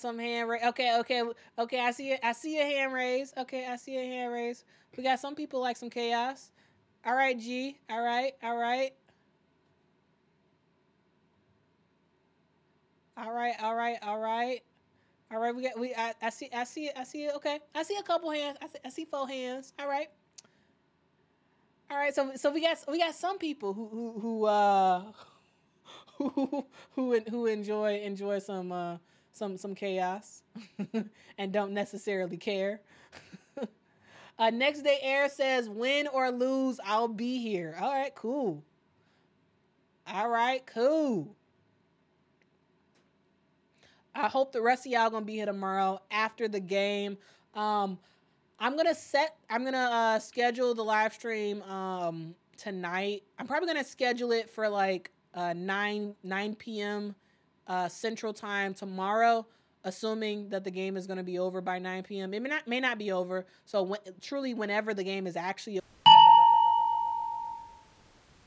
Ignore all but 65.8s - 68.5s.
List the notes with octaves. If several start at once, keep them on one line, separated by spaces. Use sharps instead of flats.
A5 A#5 F#7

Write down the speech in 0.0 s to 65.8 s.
some hand raised? Okay, okay, okay. I see it. I see a hand raised. Okay, I see a hand raised. We got some people like some chaos. All right, G. All right, all right. All right, all right, all right. All right, we got we I, I see I see I see it. Okay. I see a couple hands. I see, I see four hands. All right. All right, so so we got we got some people who who who uh who who who enjoy enjoy some uh some some chaos and don't necessarily care. uh next day air says win or lose, I'll be here. All right, cool. All right, cool. I hope the rest of y'all gonna be here tomorrow after the game. Um, I'm gonna set. I'm gonna uh, schedule the live stream um, tonight. I'm probably gonna schedule it for like uh, nine nine p.m. Uh, Central Time tomorrow, assuming that the game is gonna be over by 9 p.m. It may not may not be over. So when, truly, whenever the game is actually